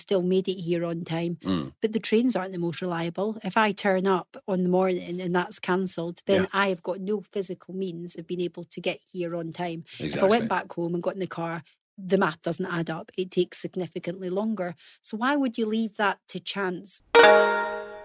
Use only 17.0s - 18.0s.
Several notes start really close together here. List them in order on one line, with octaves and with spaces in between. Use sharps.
A#4 F#4 G#3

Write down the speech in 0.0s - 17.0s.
still made it here on time. Mm. But the trains aren't the most reliable. If I turn up on the morning and that's cancelled, then Yeah. I have got no physical means of being able to get here on time. If I went back home and got in the car, the math doesn't add up. It takes significantly longer. So why would you leave that to chance?